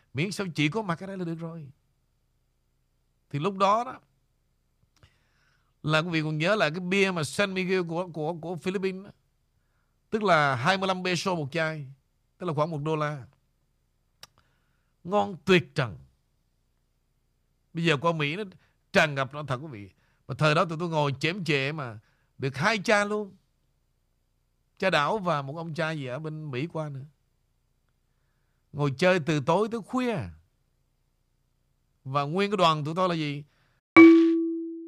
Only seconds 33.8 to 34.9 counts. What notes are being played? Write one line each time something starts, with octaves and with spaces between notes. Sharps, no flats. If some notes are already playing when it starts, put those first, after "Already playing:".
E4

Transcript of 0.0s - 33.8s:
Miễn sao chị có mặt ở đây là được rồi. Thì lúc đó đó, Là quý vị còn nhớ là cái bia mà San Miguel của của của Philippines đó. Tức là 25 peso một chai, Tức là khoảng một đô la. Ngon tuyệt trần. Bây giờ qua Mỹ nó tràn ngập nó, thật quý vị. Mà thời đó tụi tôi ngồi chém chệ mà Được hai cha luôn. Cha đảo và một ông cha gì ở bên Mỹ qua nữa. Ngồi chơi từ tối tới khuya. Và nguyên cái đoàn tụi tôi là gì?